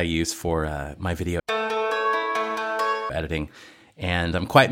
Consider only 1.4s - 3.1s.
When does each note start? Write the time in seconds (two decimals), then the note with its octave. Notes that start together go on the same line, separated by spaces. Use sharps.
1.49 A3
1.70 A3
1.91 C#5
2.13 E4
2.35 A3
2.57 A3
2.79 C#5